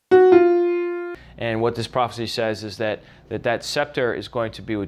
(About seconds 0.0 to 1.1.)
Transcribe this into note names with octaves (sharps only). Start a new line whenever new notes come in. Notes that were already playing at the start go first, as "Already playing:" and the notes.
F#4
F4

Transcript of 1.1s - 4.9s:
And what this prophecy says is that that, that scepter is going to be with